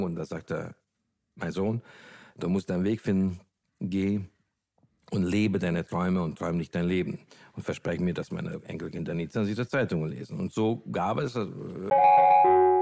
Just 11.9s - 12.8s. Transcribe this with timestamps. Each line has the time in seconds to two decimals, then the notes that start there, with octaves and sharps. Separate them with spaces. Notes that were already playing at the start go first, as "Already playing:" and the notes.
11.91 C#5 G#5
11.98 F#5
12.04 G#5
12.17 C#5 F#5
12.30 G#5
12.44 F#4